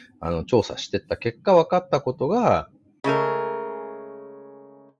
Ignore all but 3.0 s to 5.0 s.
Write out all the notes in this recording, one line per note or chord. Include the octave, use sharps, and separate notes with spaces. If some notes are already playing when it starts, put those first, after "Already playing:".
C#3 G#3 A3 A#4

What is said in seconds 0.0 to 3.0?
あの、調査してった結果分かったことが、